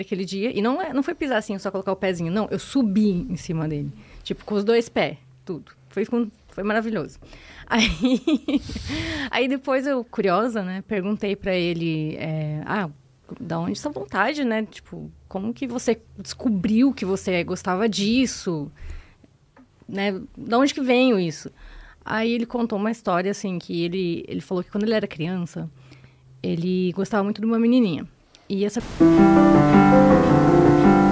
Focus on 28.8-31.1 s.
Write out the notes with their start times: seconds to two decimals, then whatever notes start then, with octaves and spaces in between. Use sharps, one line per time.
29.00 E3
29.17 G3
29.36 D4
29.55 D3
29.73 G3
29.92 C4
30.10 E2
30.29 D3
30.48 F3
30.65 D3
30.84 G3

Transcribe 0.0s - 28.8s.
aquele dia. E não, é- não foi pisar assim, só colocar o pezinho. Não, eu subi em cima dele. Tipo, com os dois pés, tudo. Foi, com- foi maravilhoso. Aí, aí depois eu, curiosa, né, perguntei pra ele, é, ah, da onde essa vontade, né? Tipo, como que você descobriu que você gostava disso? Né? Da onde que veio isso? Aí ele contou uma história, assim, que ele, ele falou que quando ele era criança, ele gostava muito de uma menininha. E essa